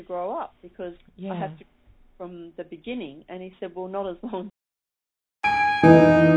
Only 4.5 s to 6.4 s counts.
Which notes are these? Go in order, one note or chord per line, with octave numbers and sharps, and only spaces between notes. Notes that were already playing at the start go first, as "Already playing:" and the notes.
G#5 D7
E3 D#4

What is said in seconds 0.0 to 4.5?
grow up? Because Yeah. I have to from the beginning." And he said, "Well, not as long